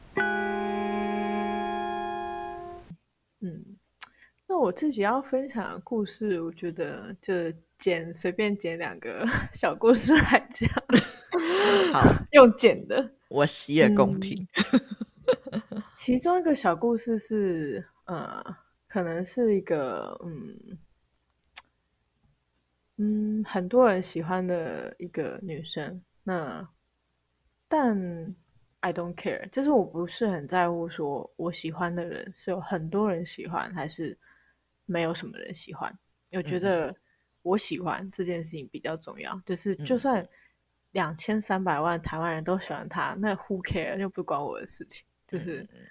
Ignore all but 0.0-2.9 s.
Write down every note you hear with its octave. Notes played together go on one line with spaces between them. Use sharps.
G#3 F4 G4 G#5 F#6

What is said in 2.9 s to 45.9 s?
嗯，那我自己要分享的故事，我觉得就剪随便剪两个 小故事来讲，好，用剪的，我洗耳恭听。嗯、其中一个小故事是，呃，可能是一个，嗯嗯，很多人喜欢的一个女生，那但。I don't care，就是我不是很在乎，说我喜欢的人是有很多人喜欢，还是 没有什么人喜欢。我觉得我喜欢这件事情比较重要，就是就算 两千三百万台湾人都喜欢他，那 who care 就不关我的事情。就是